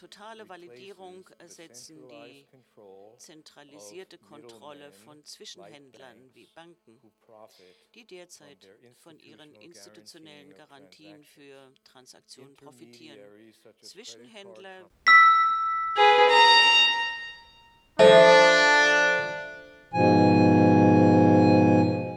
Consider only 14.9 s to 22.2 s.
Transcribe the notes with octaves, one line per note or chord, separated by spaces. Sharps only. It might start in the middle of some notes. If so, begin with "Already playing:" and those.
E6 B6
G#4 B4
A#5
F3 D4 A4 E5 A5
G#2 B2 F3 G#5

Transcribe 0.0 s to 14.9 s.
totale Validierung ersetzen die zentralisierte Kontrolle von Zwischenhändlern wie Banken, die derzeit von ihren institutionellen Garantien für Transaktionen profitieren. Zwischenhändler